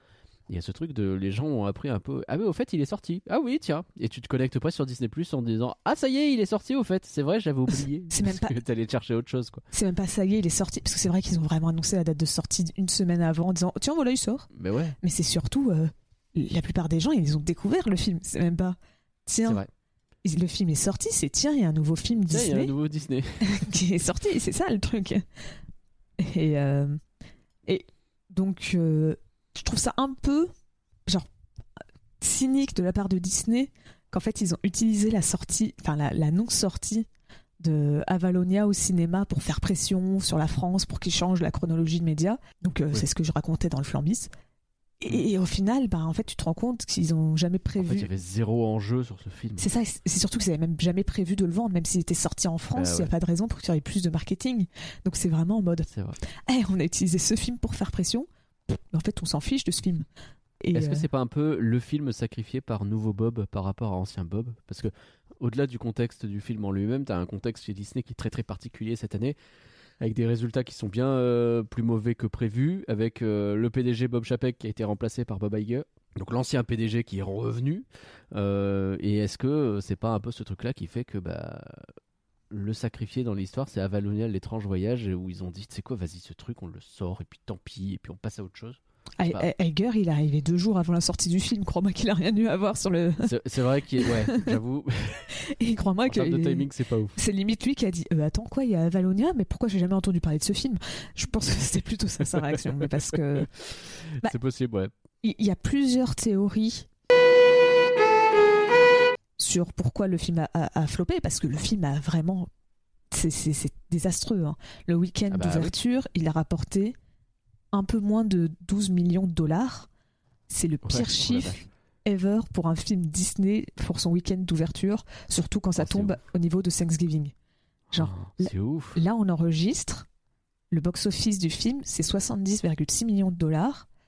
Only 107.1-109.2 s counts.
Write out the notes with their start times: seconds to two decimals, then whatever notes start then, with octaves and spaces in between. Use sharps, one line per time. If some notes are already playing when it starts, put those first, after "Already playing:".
Already playing: B4
107.98 A4
108.34 G#4
108.71 B4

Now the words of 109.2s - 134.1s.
sur pourquoi le film a, a, a floppé. Parce que le film a vraiment. C'est- désastreux. hein. Le week-end Ah bah d'ouverture, il a rapporté un peu moins de 12 millions de dollars. C'est le pire oh chiffre ever pour un film Disney pour son week-end d'ouverture, surtout quand ça Oh, tombe au niveau de Thanksgiving. Genre, Oh, c'est ouf. Là, on enregistre. Le box-office du film, c'est 70,6 millions de dollars